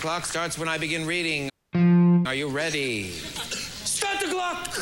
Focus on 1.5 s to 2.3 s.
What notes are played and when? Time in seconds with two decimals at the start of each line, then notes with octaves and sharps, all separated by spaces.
1.75 F3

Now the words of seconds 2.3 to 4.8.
Are you ready? Clock.